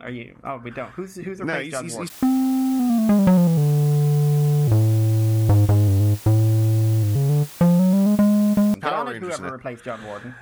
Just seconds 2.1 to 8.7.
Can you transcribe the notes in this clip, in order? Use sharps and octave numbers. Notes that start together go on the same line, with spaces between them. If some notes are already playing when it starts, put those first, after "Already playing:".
C4
B3
A#3
A3
G#3
G3
F#3
F3
E3
D3
A#2
A2
G#2
G#2
G2
G#2
A2
G#2
C#3
D3
F3
F#3
G3
G#3
G#3
G#3